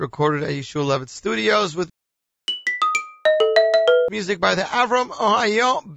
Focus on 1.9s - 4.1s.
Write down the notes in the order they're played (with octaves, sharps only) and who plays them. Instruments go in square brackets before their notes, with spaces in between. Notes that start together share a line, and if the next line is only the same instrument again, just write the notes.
[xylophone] F#7
B6
D#6
D7
D#5
A4
E5
E5
B4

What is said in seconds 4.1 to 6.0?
music by the Avram Ohayon